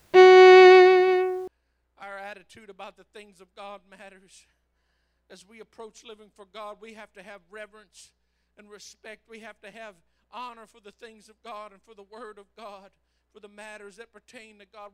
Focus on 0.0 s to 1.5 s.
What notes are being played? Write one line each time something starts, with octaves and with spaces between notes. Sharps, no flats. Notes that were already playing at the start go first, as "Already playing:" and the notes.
F#4